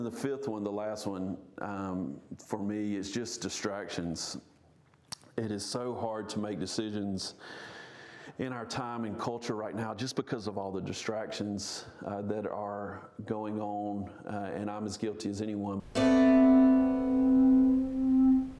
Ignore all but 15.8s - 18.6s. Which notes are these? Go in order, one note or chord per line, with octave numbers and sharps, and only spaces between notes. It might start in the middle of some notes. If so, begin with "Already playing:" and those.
A3 B3 C4 D5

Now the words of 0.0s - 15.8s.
the fifth one, the last one, um, for me, is just distractions. It is so hard to make decisions in our time and culture right now just because of all the distractions uh, that are going on. Uh, and I'm as guilty as anyone,